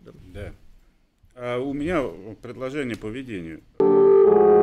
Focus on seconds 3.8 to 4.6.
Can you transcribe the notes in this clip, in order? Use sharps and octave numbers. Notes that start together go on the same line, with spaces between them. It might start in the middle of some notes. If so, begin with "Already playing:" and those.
Already playing: D3 F#3 A#3 D4 G4 A4
A2 F3 G#3 F#4 G#4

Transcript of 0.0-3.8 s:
Да. да. А у меня предложение по ведению.